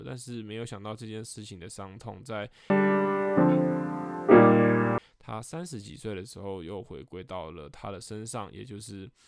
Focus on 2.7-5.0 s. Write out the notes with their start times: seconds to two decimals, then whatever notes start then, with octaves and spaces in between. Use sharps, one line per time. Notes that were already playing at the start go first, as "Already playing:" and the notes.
Already playing: D3 G3 D4
3.37 D3 F3 C4
4.29 A#2 G3 A#3 D#4 G4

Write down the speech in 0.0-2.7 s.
但是没有想到这件事情的伤痛，在